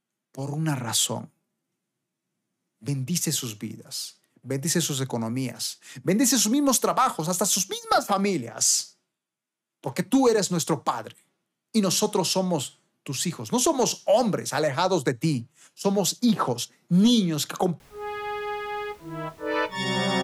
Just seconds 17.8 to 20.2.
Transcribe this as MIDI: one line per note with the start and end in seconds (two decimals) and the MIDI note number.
17.92 18.91 68
19.01 19.28 51
19.01 19.28 64
19.40 19.65 63
19.40 19.65 69
19.40 19.65 71
19.40 19.65 74
19.71 20.21 48
19.71 20.21 54
19.71 20.21 55
19.71 20.21 82
19.71 20.21 85
19.71 20.21 93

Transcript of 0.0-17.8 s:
por una razón. Bendice sus vidas, bendice sus economías, bendice sus mismos trabajos, hasta sus mismas familias, porque tú eres nuestro Padre y nosotros somos tus hijos. No somos hombres alejados de ti, somos hijos, niños que,